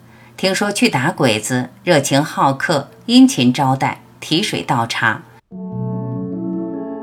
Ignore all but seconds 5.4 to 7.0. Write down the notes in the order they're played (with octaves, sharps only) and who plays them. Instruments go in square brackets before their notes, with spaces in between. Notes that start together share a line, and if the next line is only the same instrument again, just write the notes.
[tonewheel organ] F#3 [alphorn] A3
[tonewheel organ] B2
C#4
F#3
[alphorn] A3 [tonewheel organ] E4
[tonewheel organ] C#4
G#4